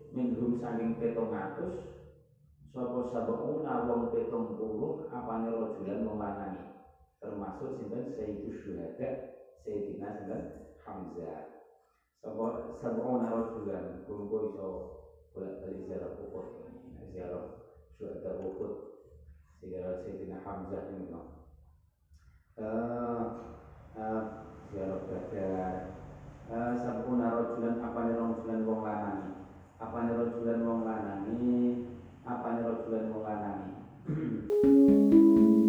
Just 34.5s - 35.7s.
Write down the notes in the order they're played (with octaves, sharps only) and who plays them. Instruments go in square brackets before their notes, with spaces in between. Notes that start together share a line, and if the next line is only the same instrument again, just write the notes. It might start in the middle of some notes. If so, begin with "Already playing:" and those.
Already playing: [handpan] G#4
C#4
G#3
E4
A3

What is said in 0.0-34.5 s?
minhum saking petong atus sapa sabuna wong petong puluh apane rajulan wong lanang termasuk sinten Sayyidus Syuhada Sayyidina sinten Hamzah. Sapa sabuna rajulan kumpul iso bolak-balik ziarah Uhud ziarah Syuhada Uhud ziarah Sayyidina Hamzah ini no. Uh, uh, ziarah Badar. Uh, sabuna rajulan apane rajulan wong lanang apa nih rojulan wong lanangi apa nih rojulan wong lanangi